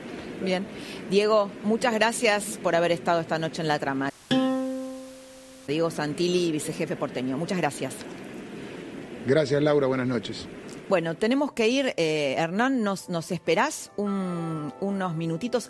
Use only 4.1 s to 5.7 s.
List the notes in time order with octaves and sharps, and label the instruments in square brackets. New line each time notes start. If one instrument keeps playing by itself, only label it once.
[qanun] C4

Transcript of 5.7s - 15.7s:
Diego Santilli, vicejefe porteño. Muchas gracias. Gracias, Laura. Buenas noches. Bueno, tenemos que ir, eh, Hernán, nos, nos esperás unos minutitos.